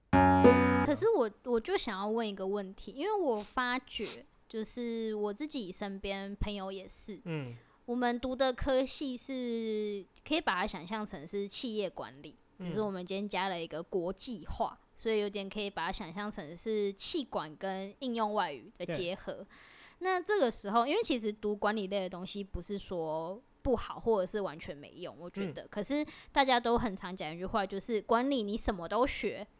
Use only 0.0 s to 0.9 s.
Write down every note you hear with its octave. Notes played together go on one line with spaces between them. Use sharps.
F#2
B3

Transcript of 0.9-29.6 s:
可是我我就想要问一个问题，因为我发觉就是我自己身边朋友也是，嗯，我们读的科系是可以把它想象成是企业管理，只是嗯我们今天加了一个国际化，所以有点可以把它想象成是气管跟应用外语的结合。那这个时候，因为其实读管理类的东西不是说不好，或者是完全没用，我觉嗯得。可是大家都很常讲一句话，就是管理你什么都学，